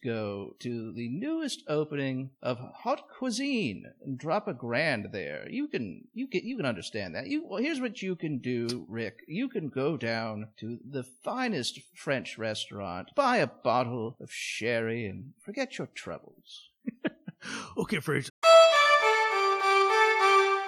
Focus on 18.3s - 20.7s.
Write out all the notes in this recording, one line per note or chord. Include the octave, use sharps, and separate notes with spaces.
E5
D5
A4
G4
G4
A4
G4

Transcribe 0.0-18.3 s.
go to the newest opening of Hot Cuisine and drop a grand there. You can you can you can understand that. You well, here's what you can do, Rick. You can go down to the finest French restaurant, buy a bottle of sherry, and forget your troubles. Okay, Frage.